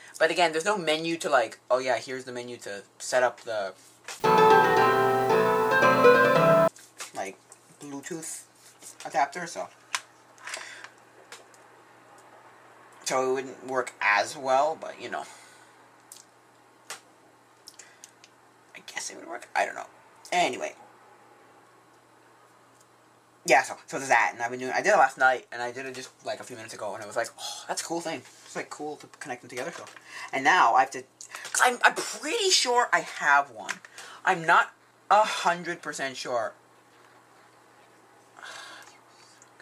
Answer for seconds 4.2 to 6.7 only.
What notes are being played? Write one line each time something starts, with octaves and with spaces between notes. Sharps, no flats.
E2 B2 F#3 B3 A4
A4
G4
F#4
B2 A3 C4 G4
C3 F#3 B3 A4
C5
C3 F#3 A3 C4 D5
B4
C5
D5
E2 D3 G3 E5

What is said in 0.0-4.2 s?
But again, there's no menu to like. Oh yeah, here's the menu to set up the